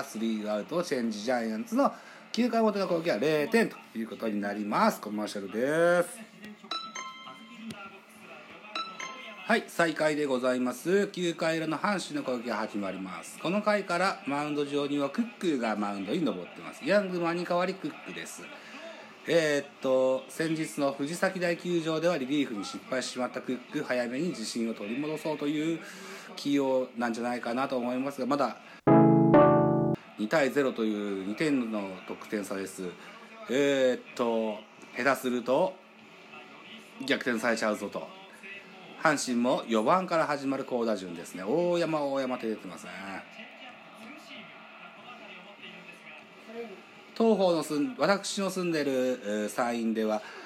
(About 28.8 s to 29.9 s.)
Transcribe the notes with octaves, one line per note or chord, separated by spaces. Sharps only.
C#3 E3 A3 E4 G#4
D4 F#4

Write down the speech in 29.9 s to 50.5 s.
2対0という2点の得点差です。えーっと、下手すると逆転されちゃうぞと。阪神も4番から始まる好打順ですね。大山、大山って出てますね。東方の住ん私の住んでる、山陰では